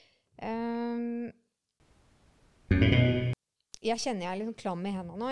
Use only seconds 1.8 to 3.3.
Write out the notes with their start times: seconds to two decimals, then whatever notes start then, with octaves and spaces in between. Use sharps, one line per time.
2.71 F#2
2.81 A2
2.92 B2